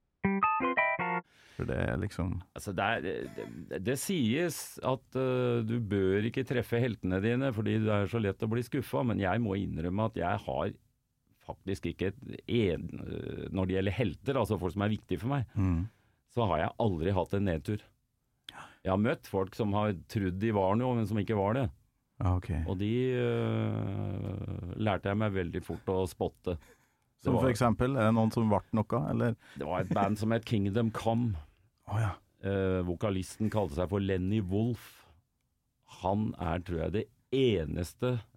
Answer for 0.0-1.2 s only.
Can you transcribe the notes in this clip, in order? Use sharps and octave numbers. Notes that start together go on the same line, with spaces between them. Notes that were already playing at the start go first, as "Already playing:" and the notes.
G3
A5 D#6
C4 F4 B4 C6
D#5 E5 G5 B5
F3 F#4 A#4 F5 A5